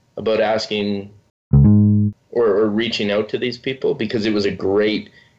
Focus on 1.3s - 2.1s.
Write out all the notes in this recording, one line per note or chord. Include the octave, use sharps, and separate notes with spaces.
C#2
G#2